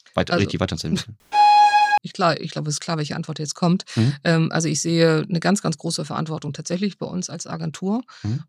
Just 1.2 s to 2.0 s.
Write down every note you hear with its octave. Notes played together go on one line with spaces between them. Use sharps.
G#5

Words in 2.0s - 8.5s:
Ich, klar, ich glaube, es ist klar, welche Antwort jetzt kommt. Mhm. Ähm, also ich sehe eine ganz, ganz große Verantwortung tatsächlich bei uns als Agentur, mhm.